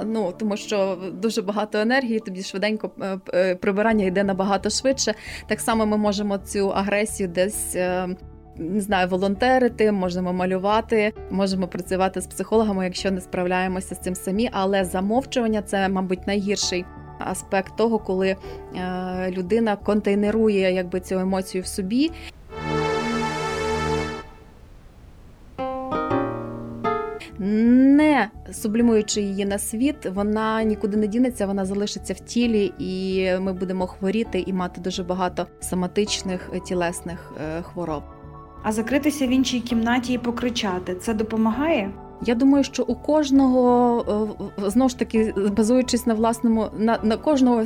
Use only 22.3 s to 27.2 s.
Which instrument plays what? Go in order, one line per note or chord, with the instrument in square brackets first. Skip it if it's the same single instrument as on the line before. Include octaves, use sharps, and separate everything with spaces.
[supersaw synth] D#2 A4
[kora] C4
D#4 A#4
A#2 C#4 G4
G#4 A4 F5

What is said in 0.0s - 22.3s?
Ну тому що дуже багато енергії, тобі швиденько е, е, прибирання йде набагато швидше. Так само ми можемо цю агресію десь. Не знаю, волонтерити, можемо малювати, можемо працювати з психологами, якщо не справляємося з цим самі. Але замовчування це, мабуть, найгірший аспект того, коли е, людина контейнерує якби цю емоцію в собі,